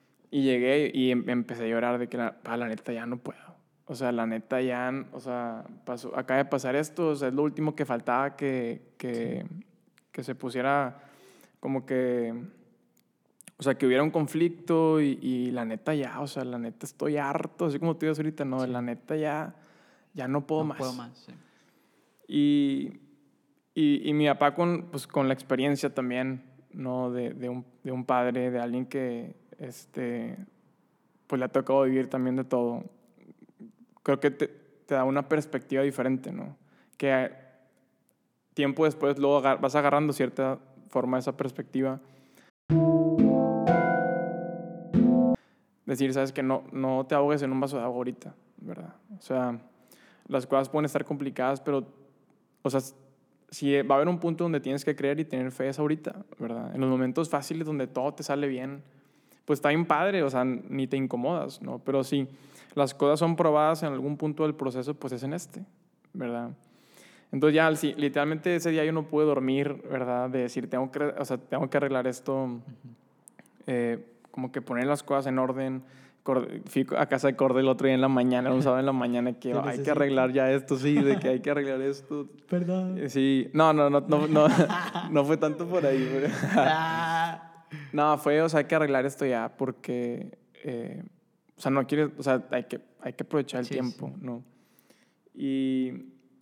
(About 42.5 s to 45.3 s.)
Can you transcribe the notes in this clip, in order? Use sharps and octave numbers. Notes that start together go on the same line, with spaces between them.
D#3 E4
A3 C4
F3 B4 F5 F#5
F3 A3 B3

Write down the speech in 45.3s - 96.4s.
decir, sabes que no, no te ahogues en un vaso de agua ahorita, ¿verdad? O sea, las cosas pueden estar complicadas, pero, o sea, si va a haber un punto donde tienes que creer y tener fe es ahorita, ¿verdad? En los momentos fáciles donde todo te sale bien, pues está bien padre, o sea, ni te incomodas, ¿no? Pero si las cosas son probadas en algún punto del proceso, pues es en este, ¿verdad? Entonces ya, literalmente ese día yo no pude dormir, ¿verdad? De decir, tengo que, o sea, tengo que arreglar esto. Eh, como que poner las cosas en orden. Fui a casa de Corde el otro día en la mañana, un sábado en la mañana, que hay que arreglar ya esto, sí, de que hay que arreglar esto. Perdón. Sí, no, no, no, no, no, no fue tanto por ahí. no, fue, o sea, hay que arreglar esto ya, porque eh, o sea, no quieres, o sea, hay que, hay que aprovechar el Sí, tiempo, sí. ¿no? Y,